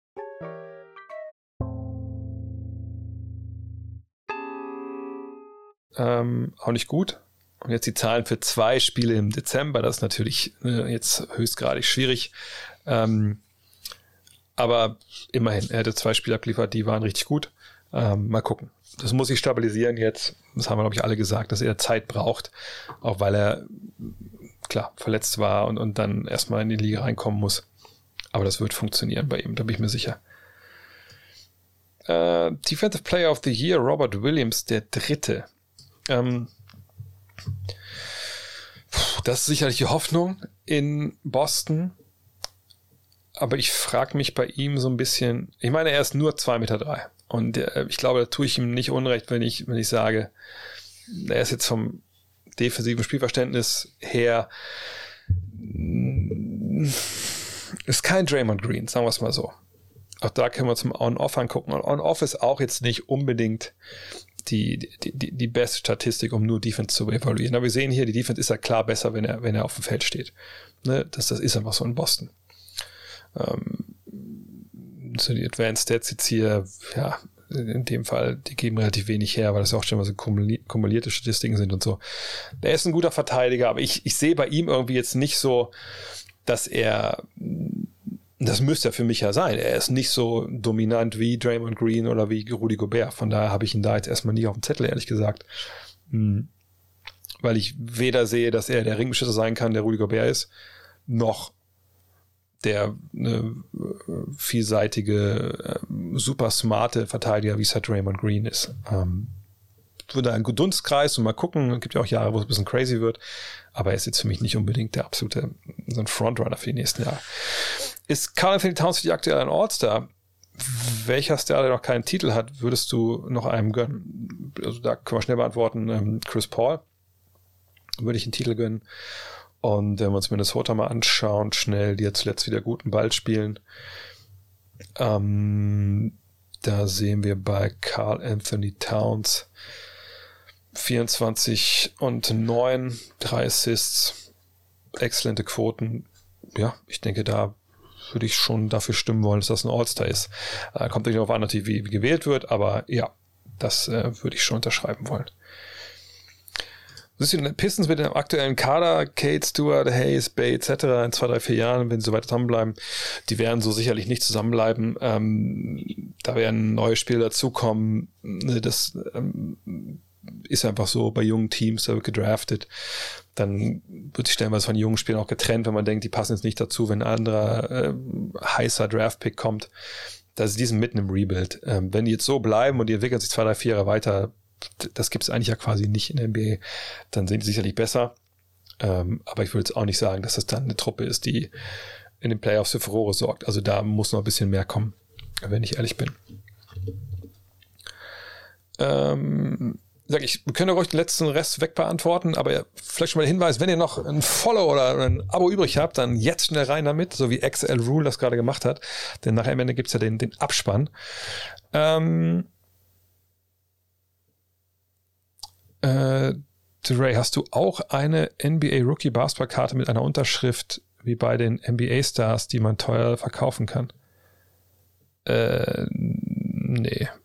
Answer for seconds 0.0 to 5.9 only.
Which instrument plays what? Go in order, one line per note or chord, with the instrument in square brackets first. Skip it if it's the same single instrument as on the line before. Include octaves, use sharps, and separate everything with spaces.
[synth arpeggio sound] G4 G#4 A5 [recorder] C#5
[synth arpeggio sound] E3 D5 C#6 [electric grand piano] G4 A#4 E5
[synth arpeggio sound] D6 G6 B6
[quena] D#5 [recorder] E5 [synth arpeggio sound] C#6 B6
[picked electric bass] E2 A2 C4
[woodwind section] B3 C#4 G4 [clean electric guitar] G#4 A5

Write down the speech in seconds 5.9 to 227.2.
Ähm, auch nicht gut. Und jetzt die Zahlen für zwei Spiele im Dezember, das ist natürlich äh, jetzt höchstgradig schwierig. Ähm, aber immerhin, er hatte zwei Spiele abgeliefert, die waren richtig gut. Ähm, mal gucken. Das muss sich stabilisieren jetzt. Das haben wir, glaube ich, alle gesagt, dass er Zeit braucht. Auch weil er, klar, verletzt war und, und dann erstmal in die Liga reinkommen muss. Aber das wird funktionieren bei ihm, da bin ich mir sicher. Äh, Defensive Player of the Year, Robert Williams, der Dritte. Ähm, das ist sicherlich die Hoffnung in Boston. Aber ich frage mich bei ihm so ein bisschen, ich meine, er ist nur 2,3 Meter. Drei. Und äh, ich glaube, da tue ich ihm nicht unrecht, wenn ich, wenn ich sage, er ist jetzt vom defensiven Spielverständnis her ist kein Draymond Green, sagen wir es mal so auch da können wir zum On-Off angucken. Und On-Off ist auch jetzt nicht unbedingt die, die, die, die beste Statistik, um nur Defense zu evaluieren. Aber wir sehen hier, die Defense ist ja klar besser, wenn er, wenn er auf dem Feld steht. Ne? Das, das ist einfach so in Boston. Ähm, so die Advanced Stats jetzt hier, ja, in dem Fall, die geben relativ wenig her, weil das auch schon mal so kumulierte Statistiken sind und so. Der ist ein guter Verteidiger, aber ich, ich sehe bei ihm irgendwie jetzt nicht so, dass er das müsste er für mich ja sein. Er ist nicht so dominant wie Draymond Green oder wie Rudy Gobert. Von daher habe ich ihn da jetzt erstmal nie auf dem Zettel, ehrlich gesagt. Hm. Weil ich weder sehe, dass er der Ringbeschützer sein kann, der Rudy Gobert ist, noch der eine vielseitige, äh, super smarte Verteidiger, wie es halt Draymond Green ist. Ähm, würde ein Dunstkreis und mal gucken. Es gibt ja auch Jahre, wo es ein bisschen crazy wird. Aber er ist jetzt für mich nicht unbedingt der absolute so ein Frontrunner für die nächsten Jahre. Ist Carl Anthony Towns für die aktuell ein All-Star? Welcher Star, der noch keinen Titel hat, würdest du noch einem gönnen? Also da können wir schnell beantworten. Ähm, Chris Paul würde ich einen Titel gönnen. Und wenn wir uns Minnesota mal anschauen, schnell, die jetzt zuletzt wieder guten Ball spielen, ähm, da sehen wir bei Carl Anthony Towns 24 und 9, drei Assists, exzellente Quoten. Ja, ich denke, da würde ich schon dafür stimmen wollen, dass das ein All-Star ist. Äh, kommt natürlich darauf an, natürlich, wie, wie gewählt wird, aber ja, das äh, würde ich schon unterschreiben wollen. Pistons mit dem aktuellen Kader, Kate, Stewart, Hayes, Bay etc. in zwei, drei, vier Jahren, wenn sie weiter zusammenbleiben, die werden so sicherlich nicht zusammenbleiben. Ähm, da werden neue Spieler dazukommen. Ne, das ähm, ist einfach so bei jungen Teams, da wird gedraftet. Dann wird sich stellenweise von jungen Spielern auch getrennt, wenn man denkt, die passen jetzt nicht dazu, wenn ein anderer äh, heißer Draft-Pick kommt. Das ist diesen mitten im Rebuild. Ähm, wenn die jetzt so bleiben und die entwickeln sich zwei, drei, vier Jahre weiter, das gibt es eigentlich ja quasi nicht in der NBA, dann sind die sicherlich besser. Ähm, aber ich würde jetzt auch nicht sagen, dass das dann eine Truppe ist, die in den Playoffs für Furore sorgt. Also da muss noch ein bisschen mehr kommen, wenn ich ehrlich bin. Ähm, sag ich, wir können euch den letzten Rest wegbeantworten, aber vielleicht schon mal der Hinweis, wenn ihr noch ein Follow oder ein Abo übrig habt, dann jetzt schnell rein damit, so wie XL Rule das gerade gemacht hat. Denn nachher am Ende gibt's ja den, den Abspann. Ähm, äh, Ray, hast du auch eine NBA Rookie Basketballkarte mit einer Unterschrift wie bei den NBA Stars, die man teuer verkaufen kann? Äh, nee.